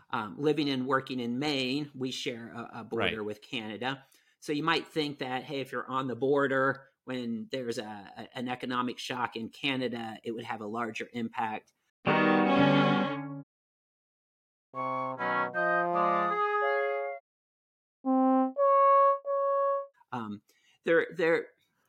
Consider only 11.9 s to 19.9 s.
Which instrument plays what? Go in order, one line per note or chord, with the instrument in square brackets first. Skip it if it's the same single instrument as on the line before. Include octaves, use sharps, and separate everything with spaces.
[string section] D#3 [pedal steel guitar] G3 B3 F#4
[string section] D3 C#4
[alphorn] C3 [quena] C#6
[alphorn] B2 [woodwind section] D#3 F#3 C#4 [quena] B5
[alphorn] F3 [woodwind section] D#5 [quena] G6
[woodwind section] G#3 D5 [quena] D#6
[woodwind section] G#4
[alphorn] C#5 [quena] F5
[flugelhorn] C4
C#5
C#5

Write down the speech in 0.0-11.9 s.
um, living and working in Maine, we share a, a border right. with Canada. So you might think that hey, if you're on the border when there's a, a an economic shock in Canada, it would have a larger impact.